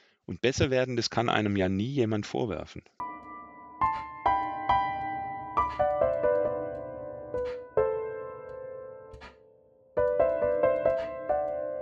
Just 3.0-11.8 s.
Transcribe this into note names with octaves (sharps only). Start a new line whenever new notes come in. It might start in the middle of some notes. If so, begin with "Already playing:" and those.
Already playing: B5 D6
A5 C6
G5 B5
G5 B5
B5 D6
D5 F#5
C5 E5
B4 D5
B4 D5
B4
A4 C5
B4 D5
C5 E5
B4 D5
C5 E5
C5 E5
D5 F#5